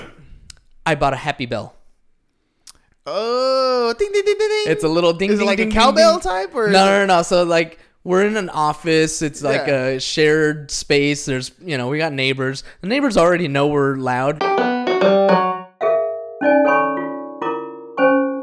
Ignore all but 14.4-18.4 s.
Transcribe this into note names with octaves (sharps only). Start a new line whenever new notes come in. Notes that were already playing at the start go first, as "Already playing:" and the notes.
G4
B3
F#4
G3
F#3
G#4 A#4 E5 F5
C#4 D#4 D5 G#5
A4 C#5 G#5 B5 C#6
F4
E4 F4 A#4 A#5 D6
C#4 C5 G#5 C#6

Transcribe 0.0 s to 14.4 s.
I bought a Happy Bell. oh ding ding ding ding ding It's a little ding. is it ding, like ding, a cowbell ding. type or No, no, no, no. So like we're in an office. It's like Yeah. a shared space. There's you know we got neighbors. The neighbors already know we're loud.